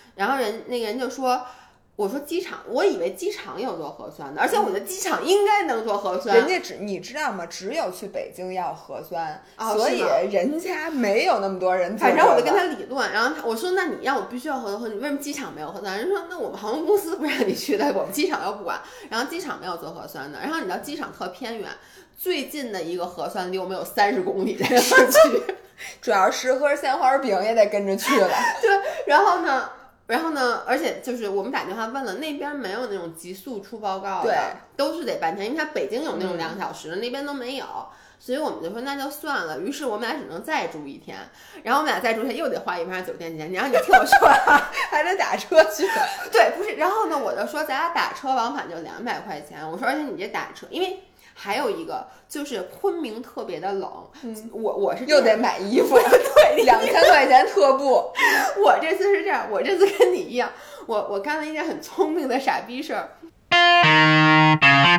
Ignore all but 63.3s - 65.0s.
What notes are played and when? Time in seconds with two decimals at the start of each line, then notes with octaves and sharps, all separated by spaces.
63.52 F4
63.83 D#3
64.62 C#3
64.83 F3